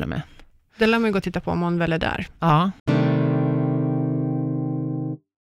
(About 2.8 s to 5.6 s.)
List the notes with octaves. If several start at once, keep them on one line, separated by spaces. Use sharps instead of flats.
C3 D#3 G3 A3 D4